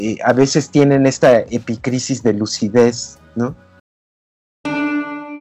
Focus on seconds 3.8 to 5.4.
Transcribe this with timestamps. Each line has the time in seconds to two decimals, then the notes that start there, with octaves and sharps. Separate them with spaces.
4.65 D4